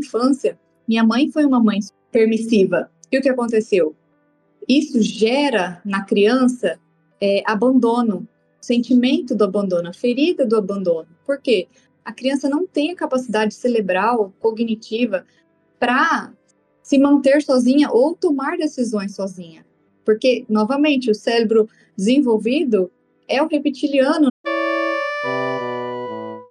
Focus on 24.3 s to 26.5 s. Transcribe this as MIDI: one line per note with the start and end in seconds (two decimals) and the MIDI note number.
24.46 24.95 64
24.46 25.07 73
24.46 25.95 74
25.25 25.57 48
25.25 26.44 71
25.60 26.06 47
26.08 26.36 45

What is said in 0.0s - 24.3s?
infância, minha mãe foi uma mãe permissiva. E o que aconteceu? Isso gera na criança é, abandono, sentimento do abandono, a ferida do abandono. Por quê? A criança não tem a capacidade cerebral, cognitiva, para se manter sozinha ou tomar decisões sozinha. Porque, novamente, o cérebro desenvolvido é o reptiliano,